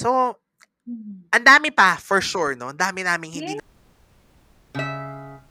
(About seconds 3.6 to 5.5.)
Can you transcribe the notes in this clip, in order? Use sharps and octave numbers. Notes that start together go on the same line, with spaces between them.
C#3 E5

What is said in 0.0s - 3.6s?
So, Mhm. ang dami pa, for sure, no? Ang dami naming hindi Yes.